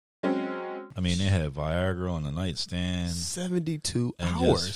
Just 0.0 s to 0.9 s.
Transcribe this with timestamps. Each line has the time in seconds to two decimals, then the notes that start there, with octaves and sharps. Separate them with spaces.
0.23 F#3 G#3 C4 C#4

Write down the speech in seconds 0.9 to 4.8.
I mean, they had Viagra on the nightstand Seventy-two and just hours.